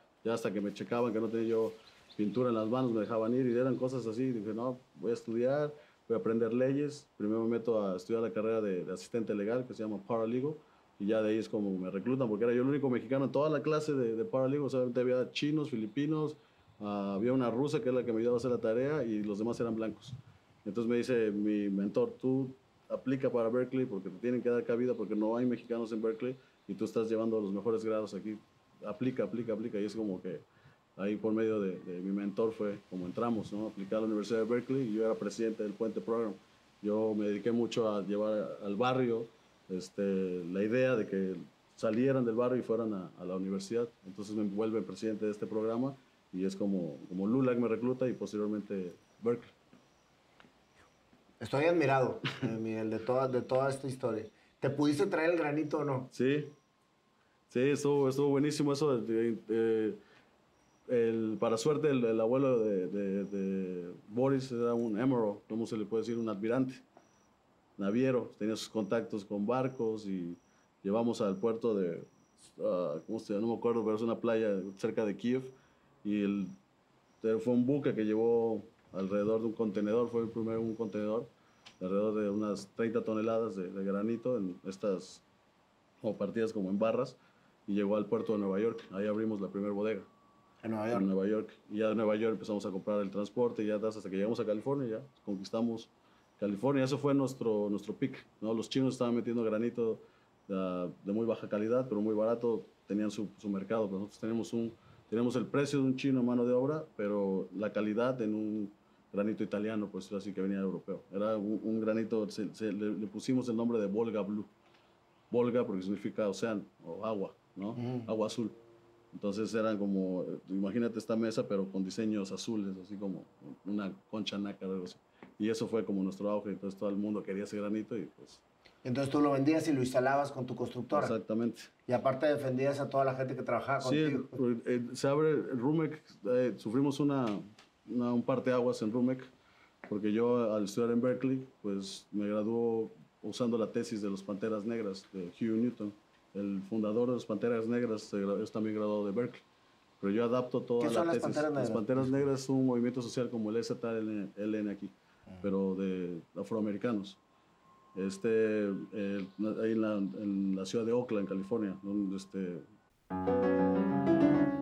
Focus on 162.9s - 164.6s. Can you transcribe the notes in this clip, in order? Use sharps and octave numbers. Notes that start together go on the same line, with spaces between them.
F#2
F#2 B3
F#3 C#4
F#2
G3
C#3
E3 E4
D2 D4
C#4